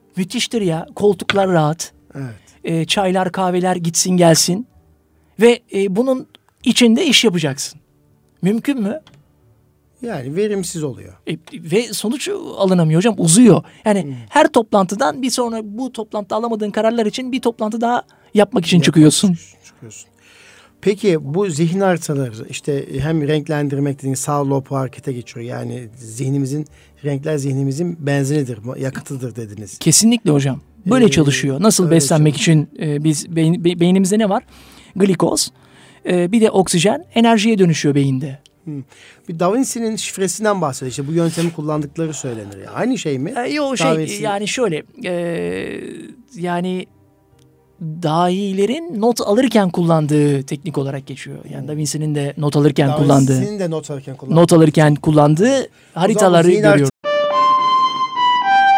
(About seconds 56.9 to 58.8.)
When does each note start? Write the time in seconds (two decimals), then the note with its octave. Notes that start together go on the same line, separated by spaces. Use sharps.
57.05 D5
57.33 C6
57.61 C6
58.17 B5
58.44 G5